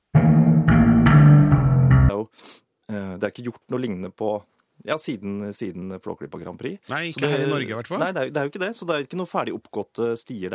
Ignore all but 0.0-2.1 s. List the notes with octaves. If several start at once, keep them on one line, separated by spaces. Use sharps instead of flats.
D#3 E3 A3 A#3
A1 A#3
D3 G3 A3 D4
F1
C2